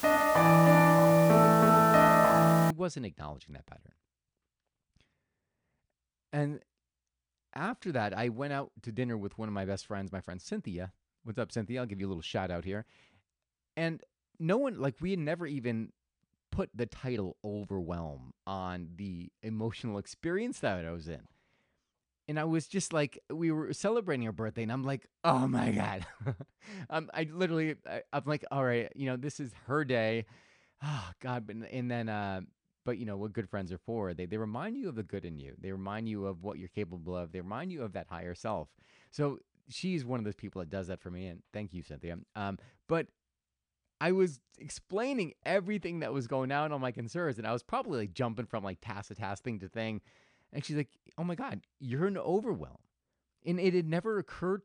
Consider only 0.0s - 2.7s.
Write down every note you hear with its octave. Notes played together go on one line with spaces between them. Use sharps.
D4 D#5
E3 D5
D4 D5
E3
A3
A3
D4 D#5
E3